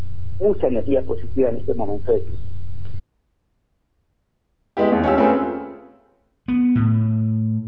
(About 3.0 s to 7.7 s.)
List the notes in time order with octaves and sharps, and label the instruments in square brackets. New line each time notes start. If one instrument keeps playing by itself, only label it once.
[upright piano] G#3 B3 E4 G4
D#2
C#4 F4 G4 E6
A3 C4 C#4 F4 G#4 B4
[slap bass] B3
A2